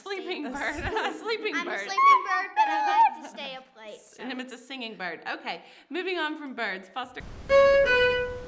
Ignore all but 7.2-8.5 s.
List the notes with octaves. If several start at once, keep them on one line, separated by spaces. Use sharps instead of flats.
C#5
B4